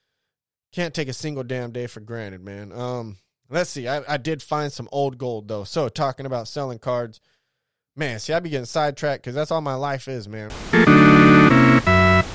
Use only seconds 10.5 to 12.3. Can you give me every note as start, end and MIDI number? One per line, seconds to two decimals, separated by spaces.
10.73 10.84 53
10.73 10.84 57
10.73 10.84 58
10.73 10.84 68
10.73 10.84 69
10.87 11.48 50
10.87 11.48 54
10.87 11.48 57
10.87 11.48 62
10.87 11.48 63
11.50 11.79 48
11.50 11.79 58
11.50 11.79 61
11.50 11.79 64
11.87 12.21 42
11.87 12.21 76
11.87 12.21 83